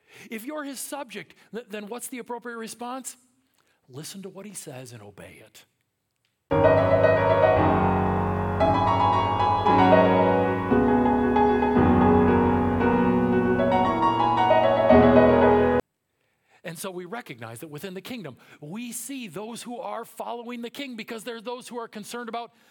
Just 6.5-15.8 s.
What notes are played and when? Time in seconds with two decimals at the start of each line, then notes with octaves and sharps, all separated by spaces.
6.51 G#1 F#2 D#3 A#4 C#5
6.64 B4 D#5
6.77 C#5 E5
6.91 C#5 E5
7.03 B4 D#5
7.16 A#4 C#5
7.29 C#5 E5
7.42 D#5 F#5
7.55 F#1 F#2 D#3 F#3
8.60 G#1 F#2 D#3 E5 G#5
8.74 G#5 B5
8.87 A#5 C#6
9.00 G#5 B5
9.13 A#5 C#6
9.39 G#5 B5
9.65 G#2 F#3 C#4 G#5 B5
9.78 F#5 A#5
9.92 B4 D#5
10.05 A#4 C#5
10.44 F#4
10.70 C#2 B2 G#3 B3 F#4
10.88 G#4
11.05 G#4
11.23 F#4
11.36 G#4
11.49 F#4
11.62 G#4
11.75 F#1 E2 D#3 F#3 B3 F#4
12.01 G#4
12.28 F#4 A#4
12.80 A#2 F#3 B3 F#4 A#4
13.32 F#4
13.45 F#4
13.59 C#5 E5
13.71 F#5 A#5
13.85 A#2 A#3 E4 A#5 C#6
14.02 A#5 C#6
14.19 G#5 B5
14.37 F#5 A#5
14.50 D#5 F#5
14.63 C#5 E5
14.76 C#5 E5
14.89 E2 B2 G#3 D#5 F#5
15.02 C#5 E5
15.16 B4 D#5
15.29 A#4 C#5
15.41 G#4 B4